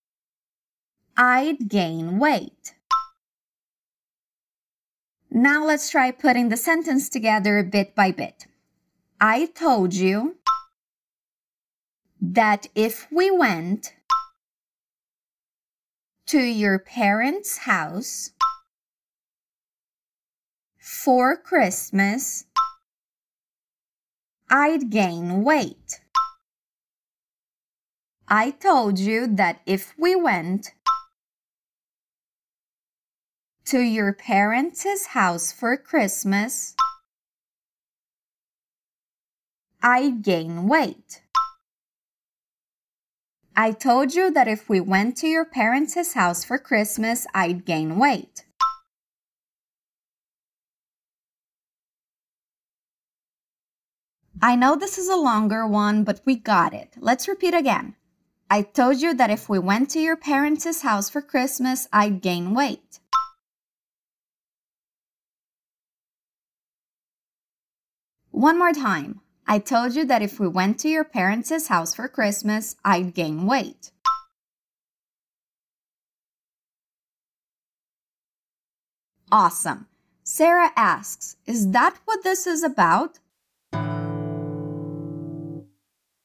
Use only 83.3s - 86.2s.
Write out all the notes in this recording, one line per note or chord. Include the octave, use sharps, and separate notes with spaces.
A2 D3 E3